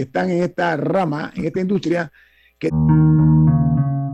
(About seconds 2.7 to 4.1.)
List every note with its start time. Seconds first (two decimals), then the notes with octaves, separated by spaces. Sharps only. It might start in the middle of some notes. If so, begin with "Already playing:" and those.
Already playing: D#2
2.89 D#3
3.19 D#2
3.47 C#3
3.77 C#3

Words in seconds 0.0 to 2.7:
están en esta rama, en esta industria, que